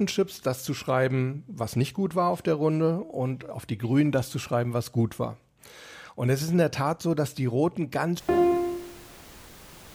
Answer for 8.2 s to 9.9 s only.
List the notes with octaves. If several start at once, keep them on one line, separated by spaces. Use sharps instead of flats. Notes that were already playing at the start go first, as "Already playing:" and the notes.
F4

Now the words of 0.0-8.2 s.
Chips das zu schreiben, was nicht gut war auf der Runde und auf die grünen das zu schreiben, was gut war. Und es ist in der Tat so, dass die roten ganz